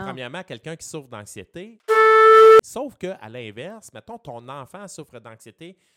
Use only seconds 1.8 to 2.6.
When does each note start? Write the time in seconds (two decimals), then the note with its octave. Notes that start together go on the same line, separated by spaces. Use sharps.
1.89 A4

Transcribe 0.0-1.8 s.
premièrement, à quelqu'un qui souffre d'anxiété.